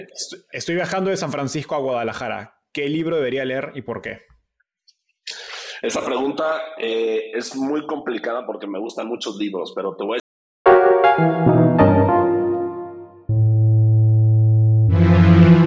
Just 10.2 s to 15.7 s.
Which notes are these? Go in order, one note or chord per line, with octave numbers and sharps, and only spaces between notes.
F#4 G4 A#4 C#5 F5
F5 G#5
E3
B2 E3 D#4
G2 C#4 A#4 D#5 A5
F4
A2
F#2 E3 F3